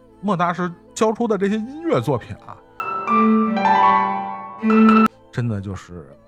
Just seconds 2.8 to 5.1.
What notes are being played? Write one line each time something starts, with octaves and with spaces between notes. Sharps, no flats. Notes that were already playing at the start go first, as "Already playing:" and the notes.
Already playing: E6
A3 D6
G3
G5
A5
B5
C#6
A3
E6
E6